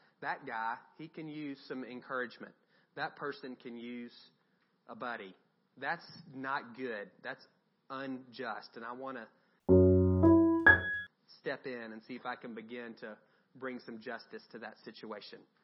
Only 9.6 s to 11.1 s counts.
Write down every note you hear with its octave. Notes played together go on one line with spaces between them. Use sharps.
F#2
E4
G#6